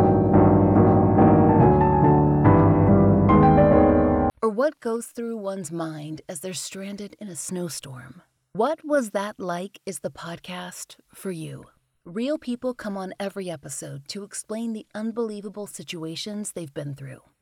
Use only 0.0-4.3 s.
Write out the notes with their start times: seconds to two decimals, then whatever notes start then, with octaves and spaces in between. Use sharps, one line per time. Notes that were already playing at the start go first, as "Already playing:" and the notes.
Already playing: A1 G2 D#3 F#3 G5
0.33 A1 G2 D#3 F#3
0.75 A1 G2 D#3 F#3 A#3
1.18 A1 G2 D#3 F#3 A#3
1.49 A5
1.60 D2 D3 F#3 G#5
1.81 A5
1.92 G#5
2.03 D2 D3 F#3 A5
2.44 G#1 G2 E3 G3 B5
2.87 G#1 G2 E3 G3
3.29 D#2 D#3 G#3 B3 C6
3.43 G5
3.57 D5
3.71 D#2 D#3 G#3 B3 C#5